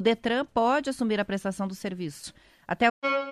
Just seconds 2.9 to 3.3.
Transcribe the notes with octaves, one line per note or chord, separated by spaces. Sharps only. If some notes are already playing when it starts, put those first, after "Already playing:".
C#4